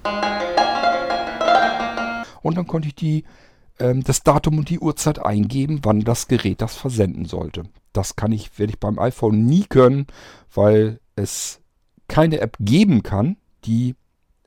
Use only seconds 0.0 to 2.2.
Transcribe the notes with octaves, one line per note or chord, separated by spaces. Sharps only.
G#3
G#3 G#5
F3
A#3 G#5
C#4
F5
F3
A#3 G#5
E3
E5
E3 F5
G5
A#3 G#5
A#3
A#3